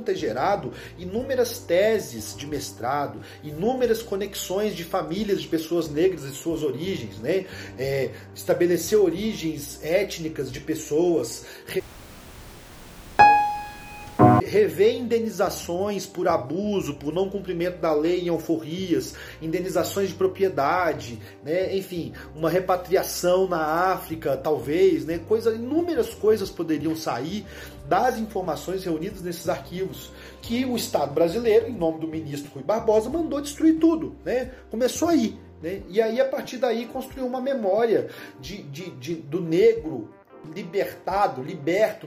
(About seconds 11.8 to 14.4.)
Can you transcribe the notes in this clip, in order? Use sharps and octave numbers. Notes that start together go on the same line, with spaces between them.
G#5
G#2 B2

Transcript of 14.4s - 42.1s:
rever indenizações por abuso, por não cumprimento da lei em alforrias, indenizações de propriedade, né? enfim, uma repatriação na África, talvez, né? Coisa, inúmeras coisas poderiam sair sair das informações reunidas nesses arquivos, que o Estado brasileiro, em nome do ministro Rui Barbosa, mandou destruir tudo. Né? Começou aí. Né? E aí, a partir daí, construiu uma memória de, de, de do negro libertado, liberto